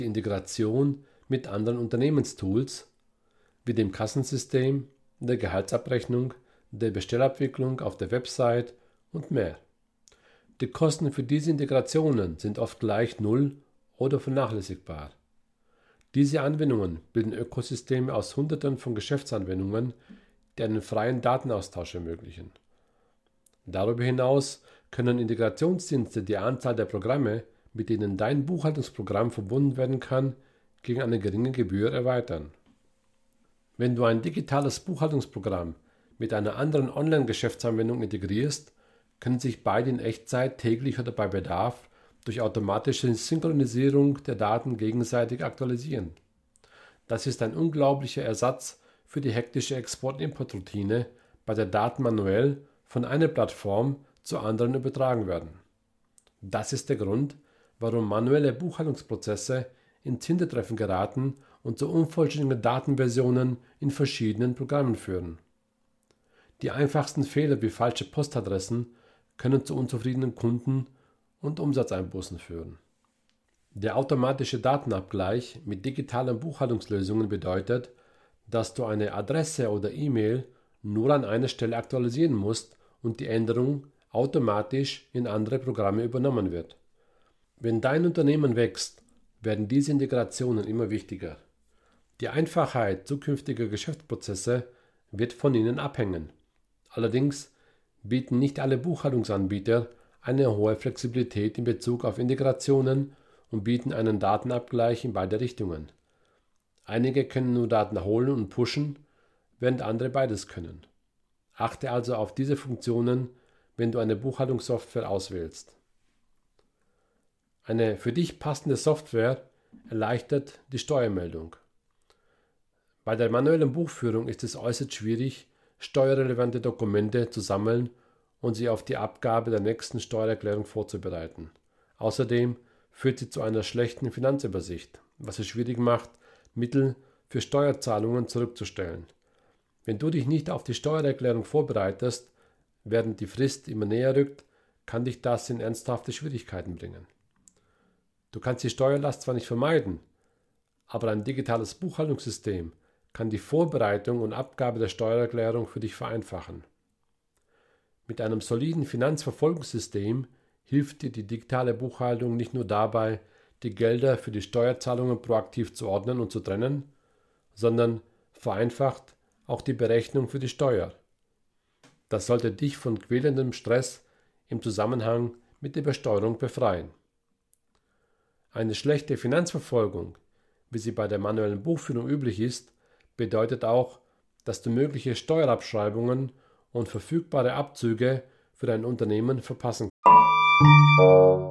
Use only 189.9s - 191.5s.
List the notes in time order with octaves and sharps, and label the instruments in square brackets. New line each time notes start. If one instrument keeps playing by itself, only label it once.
[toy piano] B5 [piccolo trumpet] D6
[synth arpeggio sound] D3 A#5
[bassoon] F#2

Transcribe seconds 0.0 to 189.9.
Integration mit anderen Unternehmenstools wie dem Kassensystem, der Gehaltsabrechnung, der Bestellabwicklung auf der Website und mehr. Die Kosten für diese Integrationen sind oft gleich null oder vernachlässigbar. Diese Anwendungen bilden Ökosysteme aus Hunderten von Geschäftsanwendungen, die einen freien Datenaustausch ermöglichen. Darüber hinaus können Integrationsdienste die Anzahl der Programme, mit denen dein Buchhaltungsprogramm verbunden werden kann, gegen eine geringe Gebühr erweitern. Wenn du ein digitales Buchhaltungsprogramm mit einer anderen Online-Geschäftsanwendung integrierst, können sich beide in Echtzeit täglich oder bei Bedarf durch automatische Synchronisierung der Daten gegenseitig aktualisieren. Das ist ein unglaublicher Ersatz für die hektische Export-Import-Routine, bei der Daten manuell von einer Plattform zur anderen übertragen werden. Das ist der Grund, warum manuelle Buchhaltungsprozesse ins Hintertreffen geraten und zu unvollständigen Datenversionen in verschiedenen Programmen führen. Die einfachsten Fehler wie falsche Postadressen können zu unzufriedenen Kunden und Umsatzeinbußen führen. Der automatische Datenabgleich mit digitalen Buchhaltungslösungen bedeutet, dass du eine Adresse oder E-Mail nur an einer Stelle aktualisieren musst und die Änderung automatisch in andere Programme übernommen wird. Wenn dein Unternehmen wächst, werden diese Integrationen immer wichtiger. Die Einfachheit zukünftiger Geschäftsprozesse wird von ihnen abhängen. Allerdings bieten nicht alle Buchhaltungsanbieter eine hohe Flexibilität in Bezug auf Integrationen und bieten einen Datenabgleich in beide Richtungen. Einige können nur Daten holen und pushen, während andere beides können. Achte also auf diese Funktionen, wenn du eine Buchhaltungssoftware auswählst. Eine für dich passende Software erleichtert die Steuermeldung. Bei der manuellen Buchführung ist es äußerst schwierig, steuerrelevante Dokumente zu sammeln und sie auf die Abgabe der nächsten Steuererklärung vorzubereiten. Außerdem führt sie zu einer schlechten Finanzübersicht, was es schwierig macht, Mittel für Steuerzahlungen zurückzustellen. Wenn du dich nicht auf die Steuererklärung vorbereitest, während die Frist immer näher rückt, kann dich das in ernsthafte Schwierigkeiten bringen. Du kannst die Steuerlast zwar nicht vermeiden, aber ein digitales Buchhaltungssystem kann die Vorbereitung und Abgabe der Steuererklärung für dich vereinfachen. Mit einem soliden Finanzverfolgungssystem hilft dir die digitale Buchhaltung nicht nur dabei, die Gelder für die Steuerzahlungen proaktiv zu ordnen und zu trennen, sondern vereinfacht auch die Berechnung für die Steuer. Das sollte dich von quälendem Stress im Zusammenhang mit der Besteuerung befreien. Eine schlechte Finanzverfolgung, wie sie bei der manuellen Buchführung üblich ist, bedeutet auch, dass du mögliche Steuerabschreibungen und verfügbare Abzüge für dein Unternehmen verpassen